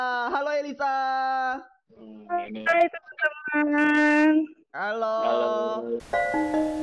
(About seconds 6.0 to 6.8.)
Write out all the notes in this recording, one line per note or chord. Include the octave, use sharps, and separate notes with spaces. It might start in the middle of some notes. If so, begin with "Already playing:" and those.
C5 D5 F5
D#4
D#4 D#5